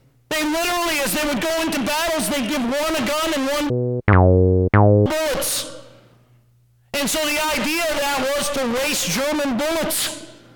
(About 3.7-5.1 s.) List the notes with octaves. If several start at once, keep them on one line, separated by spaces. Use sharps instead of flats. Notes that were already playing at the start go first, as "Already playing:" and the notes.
Already playing: B2
G#2
F#2
G#2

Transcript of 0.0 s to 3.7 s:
They literally, as they would go into battles, they'd give one a gun and one